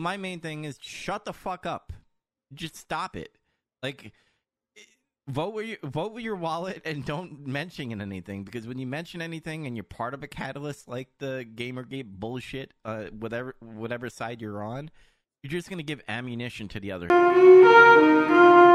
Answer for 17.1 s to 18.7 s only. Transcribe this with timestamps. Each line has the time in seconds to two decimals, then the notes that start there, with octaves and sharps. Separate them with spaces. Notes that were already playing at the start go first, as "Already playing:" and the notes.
Already playing: F4
17.34 F#4
17.67 A#4
18.00 D#4
18.33 F4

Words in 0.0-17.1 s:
my main thing is shut the fuck up. Just stop it. Like, vote with your vote with your wallet, and don't mention anything because when you mention anything and you're part of a catalyst like the GamerGate bullshit, uh, whatever whatever side you're on, you're just gonna give ammunition to the other